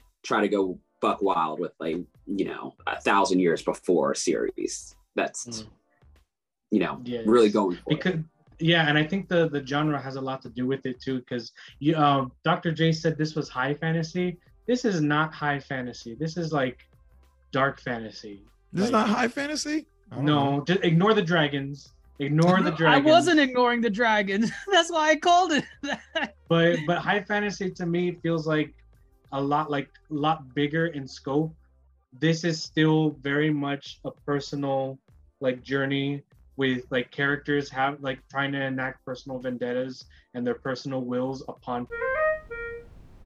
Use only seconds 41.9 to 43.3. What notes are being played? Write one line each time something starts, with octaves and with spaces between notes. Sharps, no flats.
A#4
C5
D#5
A#4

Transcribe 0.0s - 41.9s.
try to go buck wild with like you know a thousand years before series that's Mm. you know Yes. really going for It yeah, and I think the the genre has a lot to do with it too, because you, um, Dr. J said this was high fantasy. This is not high fantasy. This is like dark fantasy. This is not high fantasy. I don't know. No, just ignore the dragons. Ignore the dragons. I wasn't ignoring the dragons. That's why I called it. that. but but high fantasy to me feels like a lot like a lot bigger in scope this is still very much a personal like journey with like characters have like trying to enact personal vendettas and their personal wills upon